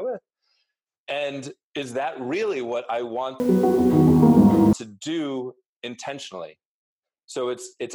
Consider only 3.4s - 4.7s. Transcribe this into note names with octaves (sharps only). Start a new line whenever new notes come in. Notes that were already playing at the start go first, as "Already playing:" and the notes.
Already playing: B3 B4
F#3
F#4
E2
D#3
E2
A#3
G#2
E3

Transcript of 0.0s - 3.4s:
with. And is that really what i want